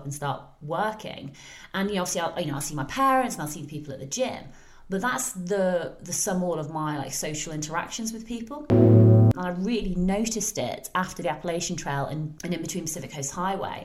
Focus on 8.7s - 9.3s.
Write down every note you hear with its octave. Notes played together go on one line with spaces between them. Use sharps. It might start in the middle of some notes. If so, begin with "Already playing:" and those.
Already playing: A2 F#3 B3